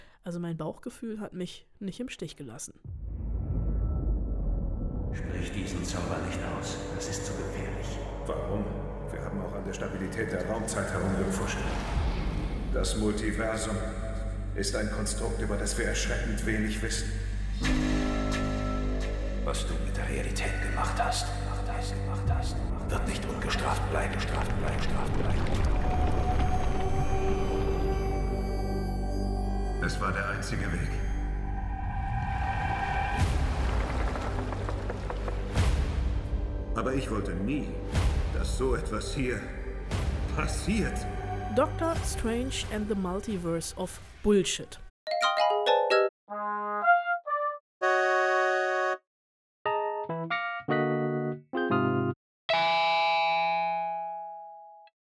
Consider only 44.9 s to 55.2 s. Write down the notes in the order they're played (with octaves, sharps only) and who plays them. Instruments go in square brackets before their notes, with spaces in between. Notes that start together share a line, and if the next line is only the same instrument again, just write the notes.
[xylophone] D#5 F5
G5 C6 D#6 F6 A#6 D7
D#5 F5 G#5 B5
G#4
B4 C5 D5 G#5 A5
G4 B4 D#5 E6 F6 G#6
[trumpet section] G#3
F5
D5
[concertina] F#4 C#5 D#5
[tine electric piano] G#4 D#5 A5 A#5
E3 E4
F5 D6 F6 A#6 C#7
D3 A#3 F#4 D#5 F#6 B6
C4 F4 G#4 G6
G#2 C3 F4 D#6 F6
[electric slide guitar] E5 G#5